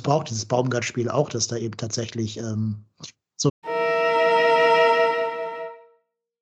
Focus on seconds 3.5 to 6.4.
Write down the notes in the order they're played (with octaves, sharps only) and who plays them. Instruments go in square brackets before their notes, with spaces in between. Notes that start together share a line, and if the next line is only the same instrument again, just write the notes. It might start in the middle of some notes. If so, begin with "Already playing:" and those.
[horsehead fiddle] A#4 E5